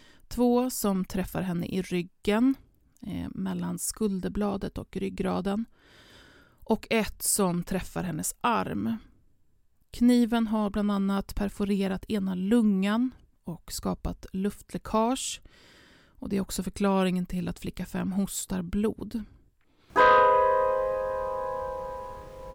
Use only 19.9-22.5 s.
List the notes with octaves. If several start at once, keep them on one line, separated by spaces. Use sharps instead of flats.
G#4 B4 C5 D#5